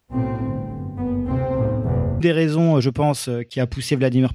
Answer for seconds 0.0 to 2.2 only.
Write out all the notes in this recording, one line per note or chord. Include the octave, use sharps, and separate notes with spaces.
B1 A2 C4
G1 G2
G1 F#2
F#1 F#2 B3
D2 C3 C4
B1 A2
F#1 E2 C3